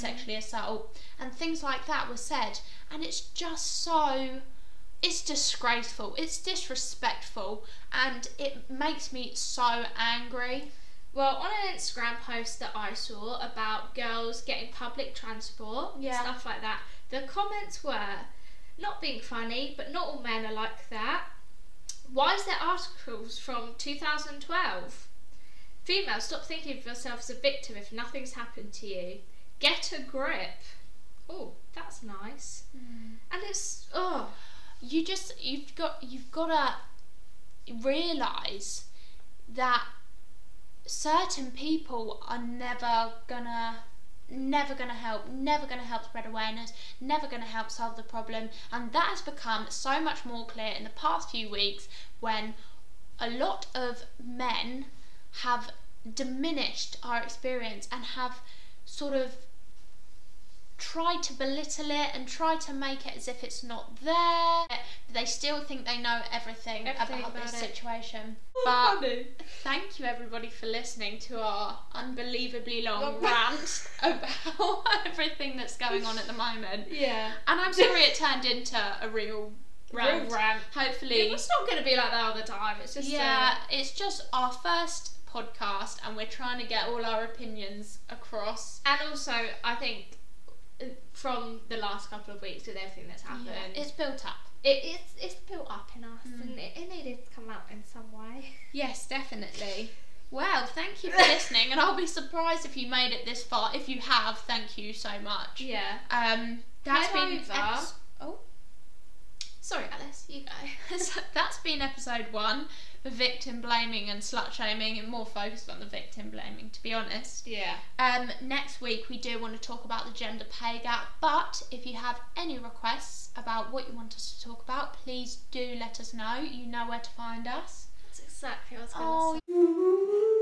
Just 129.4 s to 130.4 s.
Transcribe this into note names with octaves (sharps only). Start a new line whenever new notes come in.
F4
E4
F#4
G4
G#4
A4